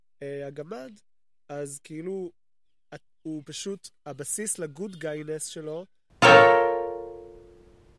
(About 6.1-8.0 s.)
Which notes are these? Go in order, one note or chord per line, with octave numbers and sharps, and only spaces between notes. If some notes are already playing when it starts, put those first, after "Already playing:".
F4 A4 A#4 C#5 G5